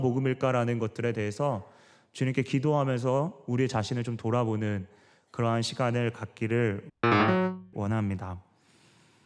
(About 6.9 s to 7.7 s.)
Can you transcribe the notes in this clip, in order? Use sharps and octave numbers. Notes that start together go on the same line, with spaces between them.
A#2
G#2
A2
F#3